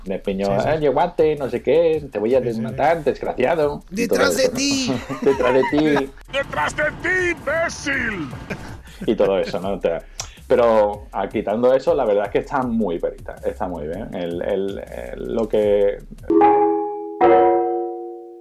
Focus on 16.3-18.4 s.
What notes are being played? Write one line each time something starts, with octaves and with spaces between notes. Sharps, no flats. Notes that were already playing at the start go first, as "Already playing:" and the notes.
Already playing: E4 G#4
G#5
F4 A#4 C#5 F#5